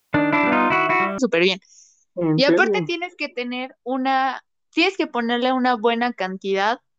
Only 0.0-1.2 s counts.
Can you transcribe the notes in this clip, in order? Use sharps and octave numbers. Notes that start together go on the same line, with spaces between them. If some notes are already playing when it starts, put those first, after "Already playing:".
D#3 D4
D4 E4
G3 B3
D#4 F4
D#3 E4 F#4
E4 F#4
G3